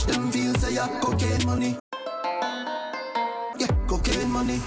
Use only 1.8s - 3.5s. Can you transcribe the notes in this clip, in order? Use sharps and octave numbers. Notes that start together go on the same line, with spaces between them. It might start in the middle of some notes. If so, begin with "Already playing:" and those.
C5
E5
F3
B3
D#4
C5
A#3